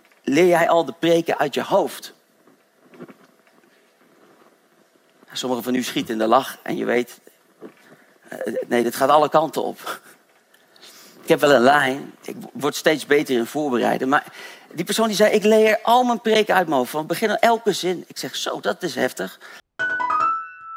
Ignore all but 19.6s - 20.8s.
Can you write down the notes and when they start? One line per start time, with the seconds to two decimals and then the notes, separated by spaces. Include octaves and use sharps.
19.79 F#6
19.90 F#6
20.00 B5
20.10 D#6
20.20 E6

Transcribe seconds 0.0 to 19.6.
leer jij al de preken uit je hoofd? Sommigen van u schieten in de lach en je weet, eh, nee, dit gaat alle kanten op. Ik heb wel een lijn. Ik word steeds beter in voorbereiden. Maar die persoon die zei, ik leer al mijn preken uit mijn hoofd. Van begin aan elke zin. Ik zeg, zo, dat is heftig.